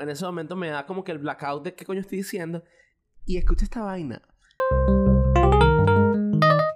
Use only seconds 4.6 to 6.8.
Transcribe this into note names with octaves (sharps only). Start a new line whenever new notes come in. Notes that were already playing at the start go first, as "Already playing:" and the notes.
Already playing: C5
C2
G3
C2
C2
F4
C2 G4
G#4
D#3 A#4
G2
A#4
G#3
G#3
D#3
D#5
D5
D#5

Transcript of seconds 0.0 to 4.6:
En ese momento me da como que el blackout de qué coño estoy diciendo. Y escucha esta vaina.